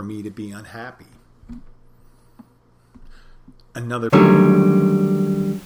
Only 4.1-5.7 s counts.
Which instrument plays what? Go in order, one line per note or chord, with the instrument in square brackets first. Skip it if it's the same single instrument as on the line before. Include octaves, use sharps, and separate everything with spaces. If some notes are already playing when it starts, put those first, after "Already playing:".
[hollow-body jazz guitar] D3 D#3 F#3 G3 A3 C#4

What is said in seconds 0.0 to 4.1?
me to be unhappy. Another